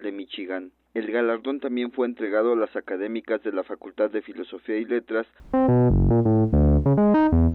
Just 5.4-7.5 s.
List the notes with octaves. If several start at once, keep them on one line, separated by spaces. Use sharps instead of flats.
C4
B2
F#1
A#2
A2
D2
C#3
G#3
D#4
E2